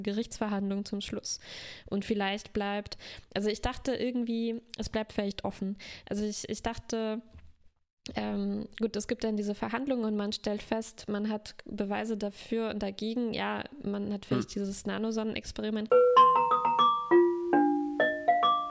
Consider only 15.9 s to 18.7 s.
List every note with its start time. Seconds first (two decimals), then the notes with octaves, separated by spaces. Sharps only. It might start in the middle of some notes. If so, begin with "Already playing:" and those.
15.92 B4
16.17 C6
16.36 A#5
16.51 D#6
16.65 A#5
16.79 D6
17.11 F4
17.53 D4
18.00 D#5
18.28 F5
18.43 D6